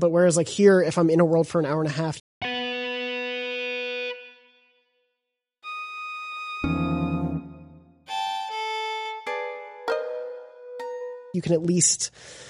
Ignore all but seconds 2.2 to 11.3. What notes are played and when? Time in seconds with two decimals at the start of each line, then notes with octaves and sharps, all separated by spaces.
2.42 B4 F#5
5.63 D#6
6.64 E2 D#3 F3 C#4
8.07 G5 A5
8.50 A4
9.27 G#4 B4 D5 A5
9.88 A#4 C5 D#5
10.80 A#5
11.01 B4